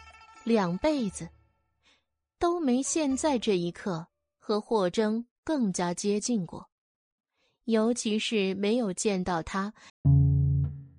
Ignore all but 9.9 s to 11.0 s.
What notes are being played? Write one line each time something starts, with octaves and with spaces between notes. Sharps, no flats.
E2 C#3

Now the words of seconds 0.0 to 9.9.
两辈子都没现在这一刻和霍征。”更加接近过，尤其是没有见到他